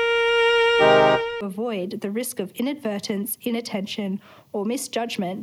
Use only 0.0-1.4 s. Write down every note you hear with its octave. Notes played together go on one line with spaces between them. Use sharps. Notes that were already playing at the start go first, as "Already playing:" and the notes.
Already playing: A#4
C3 D#3 G#3 D#4 G4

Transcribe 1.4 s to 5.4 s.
avoid the risk of inadvertence, inattention, or misjudgment